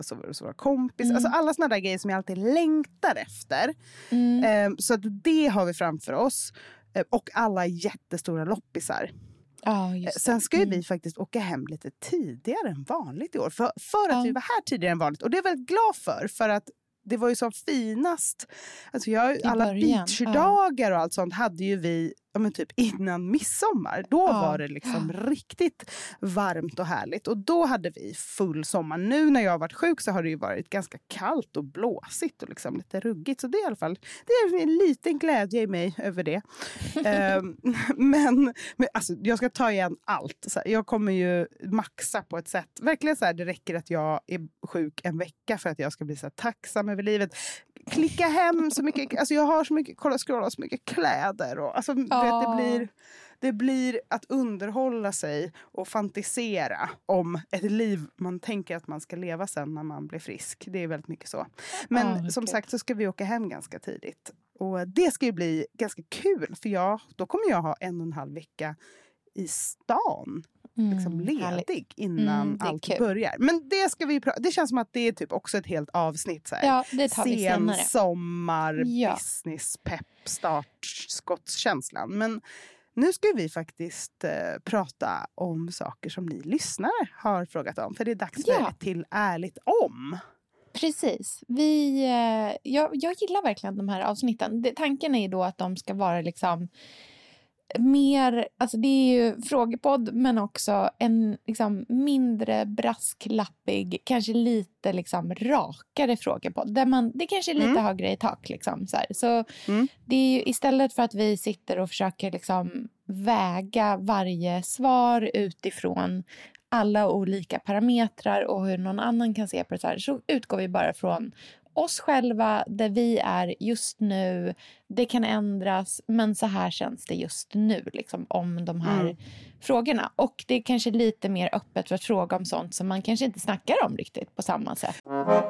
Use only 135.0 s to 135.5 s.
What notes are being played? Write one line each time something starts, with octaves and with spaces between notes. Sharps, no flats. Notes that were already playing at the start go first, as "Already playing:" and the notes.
C#3
F3 G#3 C4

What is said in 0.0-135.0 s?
så, så våra kompisar. Alltså alla såna där grejer som jag alltid längtar efter. Eh, så att det har vi framför oss. Eh, och alla jättestora loppisar. Det. Sen ska ju vi faktiskt åka hem lite tidigare än vanligt i år. För, för att Ja. vi var här tidigare än vanligt. Och det är jag väldigt glad för. För att det var ju som finast. Alltså jag, alla början, beachdagar och allt sånt hade ju vi ja, men typ innan midsommar. Då Ja. var det liksom riktigt varmt och härligt. Och då hade vi full sommar. Nu när jag har varit sjuk så har det ju varit ganska kallt och blåsigt och liksom lite ruggigt. Så det är i alla fall det är en liten glädje i mig över det. Ehm, men men alltså, jag ska ta igen allt. Så här, jag kommer ju maxa på ett sätt. Verkligen så här, det räcker att jag är sjuk en vecka för att jag ska bli så här, tacksam över livet. Klicka hem så mycket, alltså jag har så mycket, kolla scrolla så mycket kläder. Och, alltså, du vet, det, blir, det blir att underhålla sig och fantisera om ett liv man tänker att man ska leva sen när man blir frisk. Det är väldigt mycket så. Men Ja, som gud. sagt så ska vi åka hem ganska tidigt. Och det ska ju bli ganska kul för jag, då kommer jag ha en och en halv vecka i stan liksom Mm, härligt. ledig innan Mm, allt kul. börjar. Men det ska vi Det känns som att det är typ också ett helt avsnitt. Så här. Ja, det tar vi Sen senare. sommar, Ja. business, pepp, startskottskänslan. Men nu ska vi faktiskt eh, prata om saker som ni lyssnare har frågat om. För det är dags för Ja. ett till ärligt om. Precis. Vi, eh, jag, jag gillar verkligen de här avsnitten. Det, tanken är ju då att de ska vara liksom mer, alltså det är ju frågepodd men också en liksom mindre brasklappig, kanske lite liksom rakare frågepodd. Där man, det kanske är lite högre i tak. Liksom, så här. så Mm. det är ju istället för att vi sitter och försöker liksom väga varje svar utifrån alla olika parametrar och hur någon annan kan se på det så här, så utgår vi bara från oss själva, där vi är just nu. Det kan ändras, men så här känns det just nu liksom, om de här Mm. frågorna. Och det är kanske lite mer öppet för att fråga om sånt som man kanske inte snackar om riktigt på samma sätt.